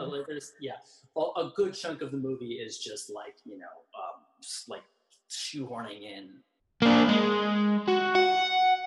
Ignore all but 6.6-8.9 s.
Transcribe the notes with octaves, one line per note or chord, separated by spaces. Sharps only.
A#3 D4
G#3
F#4
F#5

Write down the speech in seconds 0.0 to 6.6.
uh, there's yeah, a, a good chunk of the movie is just like you know, um, like shoehorning in